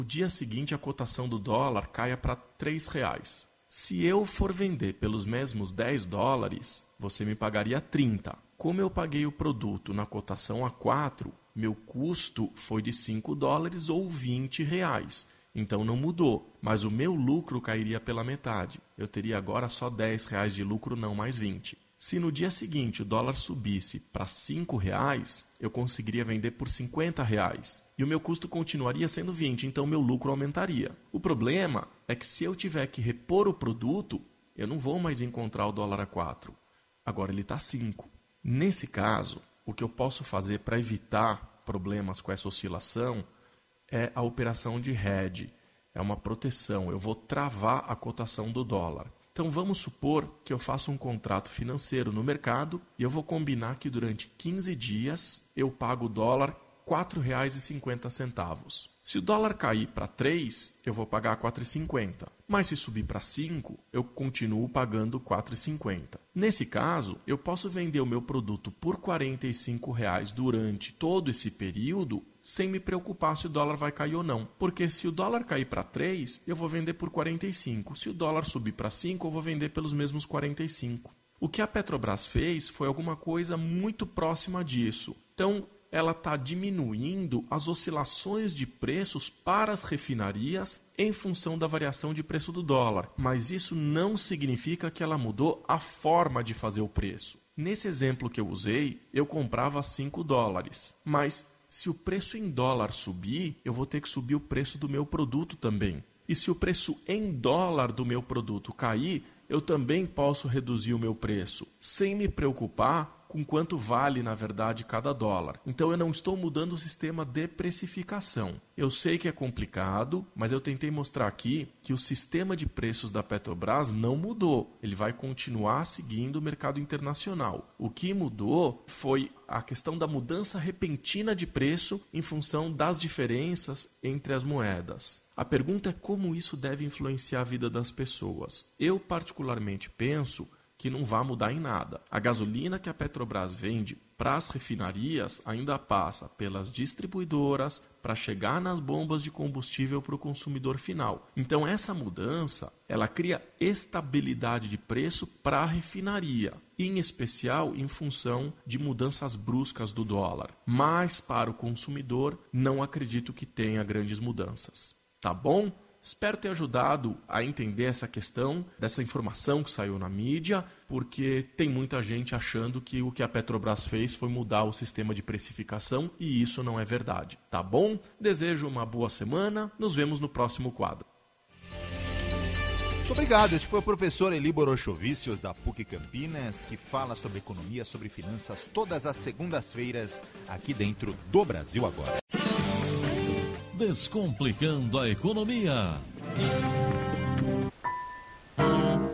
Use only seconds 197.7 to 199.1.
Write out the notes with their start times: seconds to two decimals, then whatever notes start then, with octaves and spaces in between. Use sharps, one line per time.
197.84 B5 A6
198.59 C#2 D#3 G3 E4 A#4 E5 C#6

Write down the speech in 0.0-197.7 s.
dia seguinte a cotação do dólar caia para 3 reais. Se eu for vender pelos mesmos 10 dólares, você me pagaria 30. Como eu paguei o produto na cotação a 4, meu custo foi de 5 dólares ou 20 reais. Então não mudou, mas o meu lucro cairia pela metade. Eu teria agora só 10 reais de lucro, não mais 20. Se no dia seguinte o dólar subisse para 5 reais, eu conseguiria vender por 50 reais. E o meu custo continuaria sendo 20, então meu lucro aumentaria. O problema é que se eu tiver que repor o produto, eu não vou mais encontrar o dólar a 4. Agora ele está 5. Nesse caso, o que eu posso fazer para evitar problemas com essa oscilação é a operação de hedge, é uma proteção. Eu vou travar a cotação do dólar. Então vamos supor que eu faça um contrato financeiro no mercado e eu vou combinar que durante 15 dias eu pago o dólar R$ 4,50. Se o dólar cair para 3, eu vou pagar 4,50. Mas se subir para 5, eu continuo pagando 4,50. Nesse caso, eu posso vender o meu produto por R$ 45 durante todo esse período sem me preocupar se o dólar vai cair ou não. Porque se o dólar cair para 3, eu vou vender por 45. Se o dólar subir para 5, eu vou vender pelos mesmos 45. O que a Petrobras fez foi alguma coisa muito próxima disso. Então, ela está diminuindo as oscilações de preços para as refinarias em função da variação de preço do dólar. Mas isso não significa que ela mudou a forma de fazer o preço. Nesse exemplo que eu usei, eu comprava 5 dólares, mas se o preço em dólar subir, eu vou ter que subir o preço do meu produto também. E se o preço em dólar do meu produto cair, eu também posso reduzir o meu preço, sem me preocupar com quanto vale, na verdade, cada dólar. Então eu não estou mudando o sistema de precificação. Eu sei que é complicado, mas eu tentei mostrar aqui que o sistema de preços da Petrobras não mudou. Ele vai continuar seguindo o mercado internacional. O que mudou foi a questão da mudança repentina de preço em função das diferenças entre as moedas. A pergunta é como isso deve influenciar a vida das pessoas. Eu, particularmente, penso que não vai mudar em nada. A gasolina que a Petrobras vende para as refinarias ainda passa pelas distribuidoras para chegar nas bombas de combustível para o consumidor final. Então essa mudança, ela cria estabilidade de preço para a refinaria, em especial em função de mudanças bruscas do dólar. Mas para o consumidor, não acredito que tenha grandes mudanças. Tá bom? Espero ter ajudado a entender essa questão dessa informação que saiu na mídia, porque tem muita gente achando que o que a Petrobras fez foi mudar o sistema de precificação e isso não é verdade. Tá bom? Desejo uma boa semana. Nos vemos no próximo quadro. Muito obrigado. Este foi o professor Eli Borochovicius, da PUC Campinas, que fala sobre economia, sobre finanças todas as segundas-feiras aqui dentro do Brasil Agora. Descomplicando a Economia.